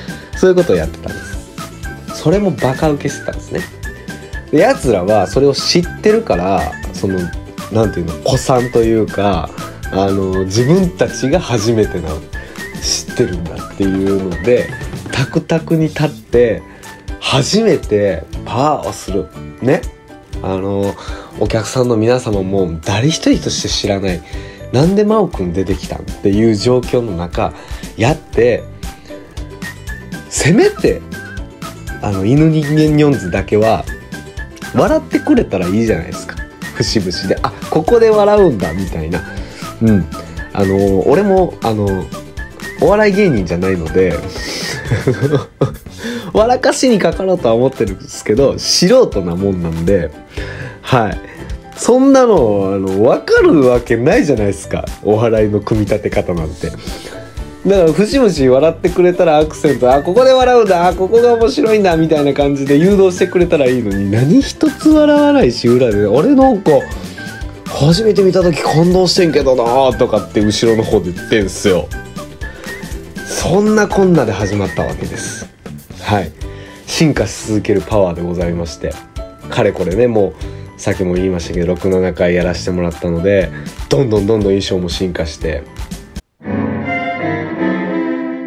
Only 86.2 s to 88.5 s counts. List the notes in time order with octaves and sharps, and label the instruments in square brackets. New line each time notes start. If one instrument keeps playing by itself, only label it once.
[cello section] E2 G2 C#3 A3 B3
C4 F5
E2 G2 D#3 E4
F3 F#3 C4 E4 G#4 A4
C4 E4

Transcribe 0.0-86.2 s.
そういうことをやってたんです。それもバカ受けしてたんですね。でやつらはそれを知ってるからその何ていうの古参というかあの自分たちが初めてなってるんだっていうのでタクタクに立って初めてパワーをする。ね。あのお客さんの皆様も誰一人として知らない。なんで真央くん出てきたんっていう状況の中やってせめてあの犬人間ニョンズだけは笑ってくれたらいいじゃないですか。節々で。あここで笑うんだみたいな。うん。あの俺もあのお笑い芸人じゃないので笑かしにかかろうとは思ってるんですけど素人なもんなんではい。そんなのあの分かるわけないじゃないですか。お笑いの組み立て方なんて。だから節々笑ってくれたらアクセントあここで笑うんだあここが面白いんだみたいな感じで誘導してくれたらいいのに何一つ笑わないし裏で。俺なんか初めて見た時感動してんけどなとかって後ろの方で言ってんすよ。そんなこんなで始まったわけです。はい。進化し続けるパワーでございましてかれこれねも うさっきも言いましたけど67回やらせてもらったので どんどんどんどん衣装も進化して